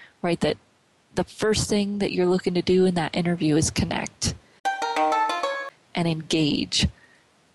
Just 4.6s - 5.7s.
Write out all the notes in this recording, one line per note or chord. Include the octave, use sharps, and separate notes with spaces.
G5
A#4
D#3
A4
F4
C#5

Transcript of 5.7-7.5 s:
and engage.